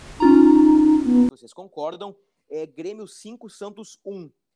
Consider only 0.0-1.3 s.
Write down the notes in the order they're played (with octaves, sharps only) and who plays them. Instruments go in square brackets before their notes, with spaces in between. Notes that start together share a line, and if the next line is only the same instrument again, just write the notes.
[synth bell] C#4 F4 A#5 [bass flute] D#4
[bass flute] B3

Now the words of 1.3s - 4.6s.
vocês concordam, é Grêmio 5, Santos 1.